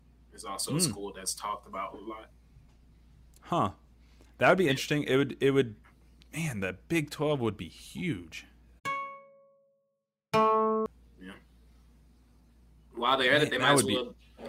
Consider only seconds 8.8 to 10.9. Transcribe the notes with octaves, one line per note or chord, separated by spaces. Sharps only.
C#5
A3